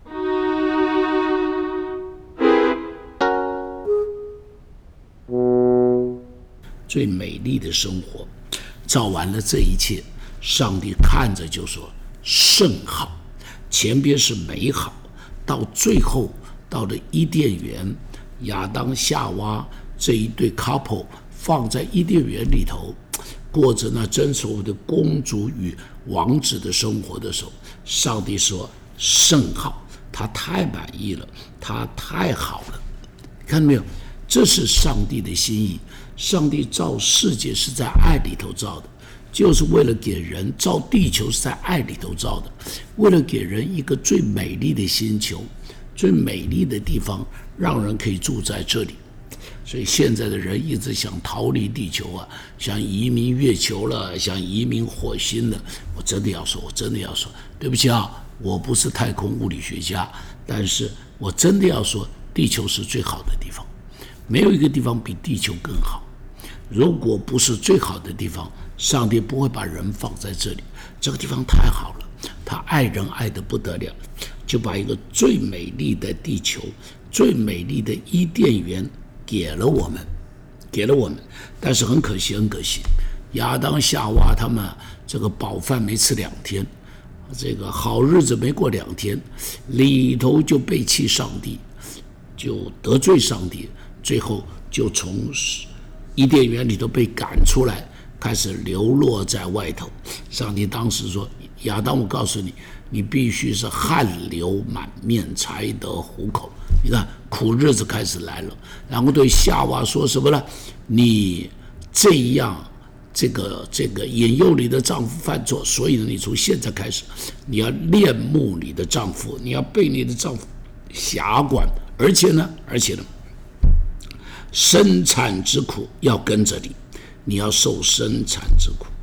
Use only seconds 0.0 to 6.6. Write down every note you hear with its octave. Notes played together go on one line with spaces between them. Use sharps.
D#4 F#4
C4 E4 G4 G#4 A#4 B4
C#4 F#4 A#4
G#4
B2